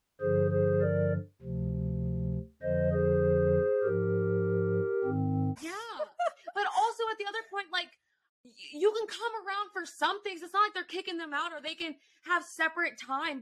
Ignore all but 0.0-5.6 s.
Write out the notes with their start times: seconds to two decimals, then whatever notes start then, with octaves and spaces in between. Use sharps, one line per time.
0.21 G2 D3 F3 G#4 C5
0.51 G#4 C5
0.81 A#4 D5
1.42 D2 C3 F3
2.62 F2 D3 F3 C5 D#5
2.92 G#4 C5
3.83 G#2 F3 G4 A#4
5.04 G#2 D#3 C4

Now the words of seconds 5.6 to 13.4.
Yeah. but also at the other point, like you can come around for some things. It's not like they're kicking them out or they can have separate time.